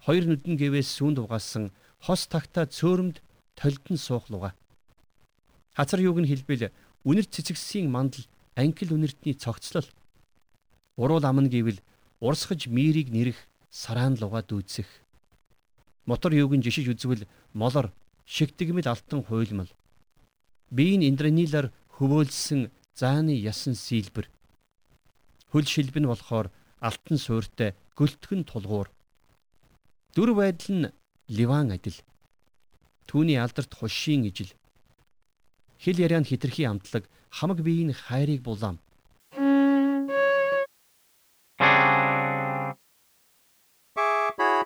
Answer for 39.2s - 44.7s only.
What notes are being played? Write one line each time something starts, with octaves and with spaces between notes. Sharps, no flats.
C#4
C#5
C#3 G3 C4 D4 F#4 G#4
G#4 E5 C#6 D6
E4 F#4 G#4 C#5 B5